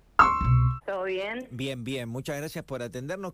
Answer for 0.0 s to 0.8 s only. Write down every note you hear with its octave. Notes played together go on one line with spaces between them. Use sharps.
D2 D4 C6 C#6 E6
C2 B2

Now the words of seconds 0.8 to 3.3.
¿Todo bien? Bien, bien, muchas gracias por atendernos.